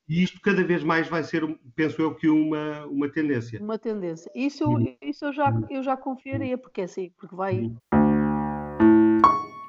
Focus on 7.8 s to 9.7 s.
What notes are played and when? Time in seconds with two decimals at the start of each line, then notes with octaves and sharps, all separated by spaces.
7.92 D2
8.80 A2
9.24 C#6